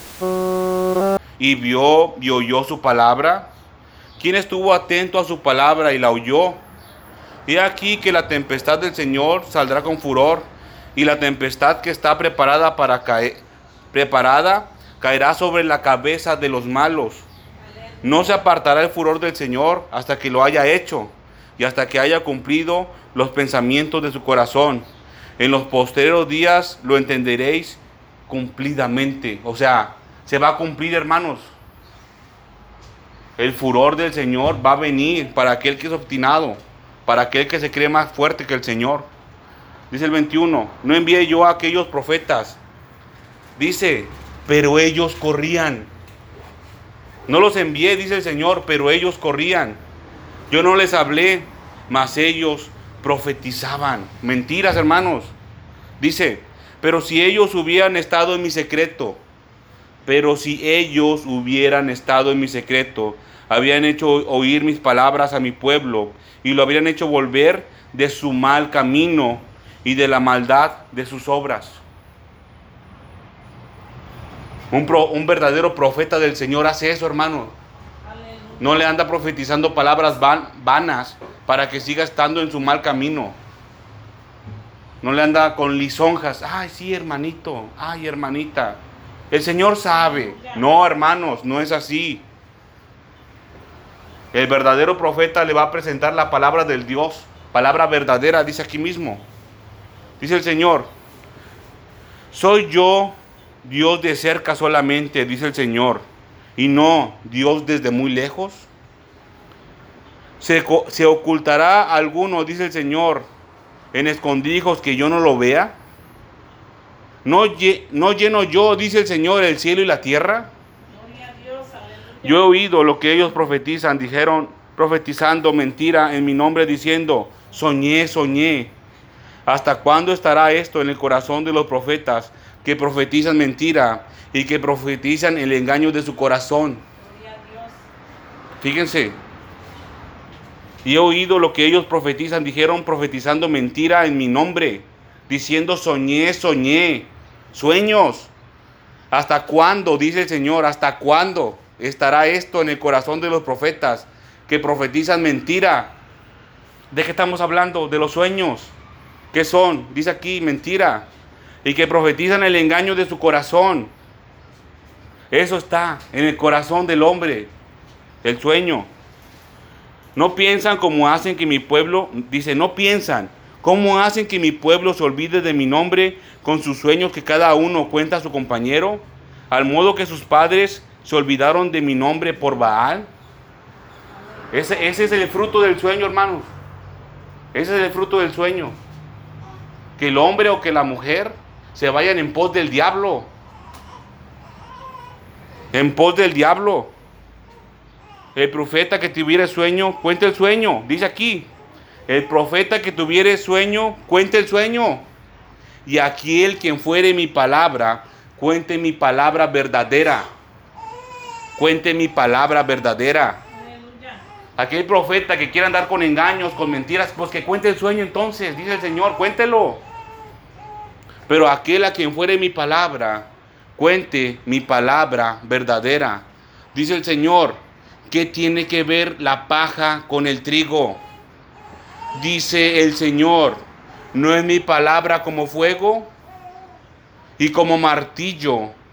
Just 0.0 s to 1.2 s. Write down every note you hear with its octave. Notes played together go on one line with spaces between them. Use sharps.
F#3
F#3
G3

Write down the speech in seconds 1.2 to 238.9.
y vio y oyó su palabra? ¿Quién estuvo atento a su palabra y la oyó? He aquí que la tempestad del Señor saldrá con furor y la tempestad que está preparada para caer, preparada caerá sobre la cabeza de los malos. No se apartará el furor del Señor hasta que lo haya hecho y hasta que haya cumplido los pensamientos de su corazón. En los posteriores días lo entenderéis cumplidamente. O sea, se va a cumplir, hermanos. El furor del Señor va a venir para aquel que es obstinado, para aquel que se cree más fuerte que el Señor. Dice el 21, no envié yo a aquellos profetas. Dice, pero ellos corrían. No los envié, dice el Señor, pero ellos corrían. Yo no les hablé, mas ellos profetizaban. Mentiras, hermanos. Dice, pero si ellos hubieran estado en mi secreto, pero si ellos hubieran estado en mi secreto, habían hecho oír mis palabras a mi pueblo y lo habrían hecho volver de su mal camino y de la maldad de sus obras. Un, verdadero profeta del Señor hace eso, hermano. No le anda profetizando palabras vanas para que siga estando en su mal camino. No le anda con lisonjas. Ay, sí, hermanito. Ay, hermanita. El Señor sabe. No, hermanos, no es así. El verdadero profeta le va a presentar la palabra del Dios. Palabra verdadera, dice aquí mismo. Dice el Señor. Soy yo Dios de cerca solamente, dice el Señor. Y no Dios desde muy lejos. Se, se ocultará alguno, dice el Señor, en escondijos que yo no lo vea? ¿No, ¿No lleno yo, dice el Señor, el cielo y la tierra? Yo he oído lo que ellos profetizan, dijeron, profetizando mentira en mi nombre, diciendo, soñé, soñé. ¿Hasta cuándo estará esto en el corazón de los profetas que profetizan mentira y que profetizan el engaño de su corazón? Fíjense, y he oído lo que ellos profetizan, dijeron profetizando mentira en mi nombre, diciendo soñé, soñé, sueños. ¿Hasta cuándo, dice el Señor, hasta cuándo estará esto en el corazón de los profetas que profetizan mentira? ¿De qué estamos hablando? De los sueños. ¿Qué son? Dice aquí mentira. Y que profetizan el engaño de su corazón. Eso está en el corazón del hombre, el sueño. No piensan como hacen que mi pueblo, dice, no piensan cómo hacen que mi pueblo se olvide de mi nombre con sus sueños que cada uno cuenta a su compañero, al modo que sus padres se olvidaron de mi nombre por Baal. Ese, ese es el fruto del sueño, hermanos. Ese es el fruto del sueño. Que el hombre o que la mujer se vayan en pos del diablo. En pos del diablo. El profeta que tuviera sueño, cuente el sueño. Dice aquí, el profeta que tuviere sueño, cuente el sueño. Y aquel quien fuere mi palabra, cuente mi palabra verdadera. cuente mi palabra verdadera. Aquel profeta que quiera andar con engaños, con mentiras, pues que cuente el sueño entonces, dice el Señor, cuéntelo. Pero aquel a quien fuere mi palabra, cuente mi palabra verdadera. Dice el Señor, ¿qué tiene que ver la paja con el trigo? Dice el Señor, ¿no es mi palabra como fuego y como martillo